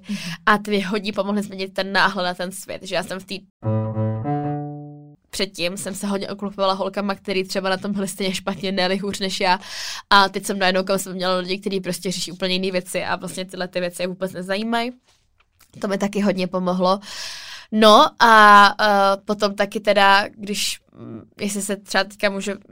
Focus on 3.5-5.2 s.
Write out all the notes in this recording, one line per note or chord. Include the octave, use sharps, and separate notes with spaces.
A2
A2
D3